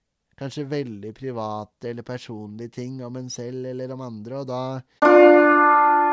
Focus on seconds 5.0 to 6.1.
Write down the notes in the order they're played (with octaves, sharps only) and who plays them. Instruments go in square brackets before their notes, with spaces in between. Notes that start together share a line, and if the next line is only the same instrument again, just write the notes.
[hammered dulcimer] D4 F4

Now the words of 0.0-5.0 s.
kanskje veldig private eller personlige ting om en selv eller om andre, og da